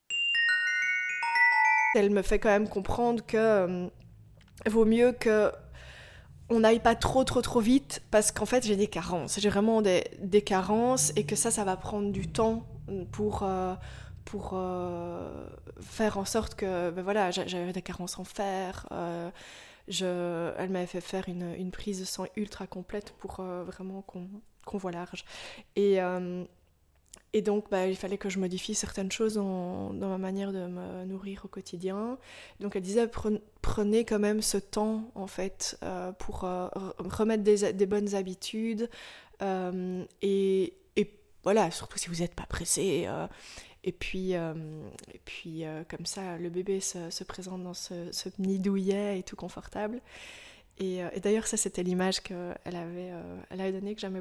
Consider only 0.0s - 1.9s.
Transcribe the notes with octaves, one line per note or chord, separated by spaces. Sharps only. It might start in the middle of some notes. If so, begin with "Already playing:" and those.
F7
A#6
F#6
C7
C#7
D#7
A#5
B6
A5
D7
C#7